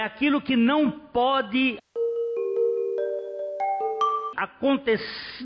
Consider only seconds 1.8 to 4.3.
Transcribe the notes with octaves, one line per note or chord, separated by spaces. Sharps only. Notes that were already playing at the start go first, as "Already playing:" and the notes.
A#4
A#4
G4
A#4
G4
D5
D5
D5
G5
A4
D6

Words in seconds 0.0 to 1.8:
aquilo que não pode